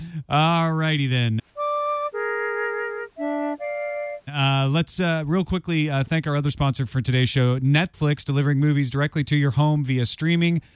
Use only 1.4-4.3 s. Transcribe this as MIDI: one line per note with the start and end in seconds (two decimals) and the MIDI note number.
1.56 2.08 74
1.56 2.08 86
2.12 3.03 68
2.12 3.03 70
3.18 3.53 62
3.18 3.53 76
3.59 4.14 74
3.59 4.14 77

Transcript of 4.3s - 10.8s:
Uh, let's uh, real quickly uh, thank our other sponsor for today's show, Netflix, delivering movies directly to your home via streaming.